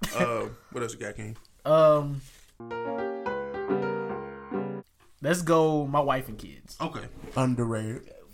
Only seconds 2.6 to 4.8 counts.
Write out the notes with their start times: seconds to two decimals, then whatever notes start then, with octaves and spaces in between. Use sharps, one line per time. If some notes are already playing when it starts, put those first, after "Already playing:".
Already playing: A#2
2.71 A#4
2.85 A#3 C#4
2.98 G4
3.26 C#2 B4
3.54 G4
3.68 C#3 G3 B3
3.82 A#4
4.09 C#2
4.51 C#3 G3 B3